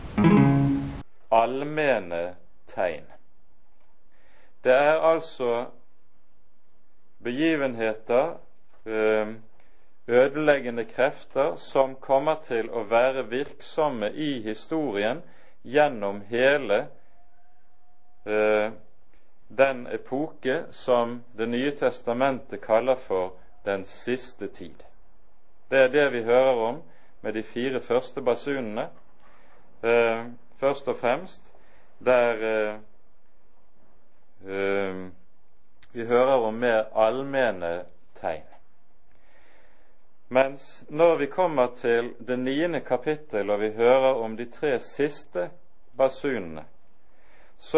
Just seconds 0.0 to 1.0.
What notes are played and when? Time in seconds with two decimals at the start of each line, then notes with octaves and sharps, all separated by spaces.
0.18 G#2
0.24 E3
0.30 G#3
0.37 C#3